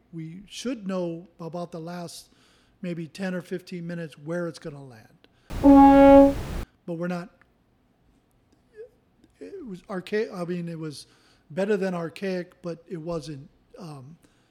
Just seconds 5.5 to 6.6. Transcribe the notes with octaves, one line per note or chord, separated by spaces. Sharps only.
C#4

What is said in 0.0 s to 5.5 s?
we should know about the last maybe 10 or 15 minutes where it's going to land,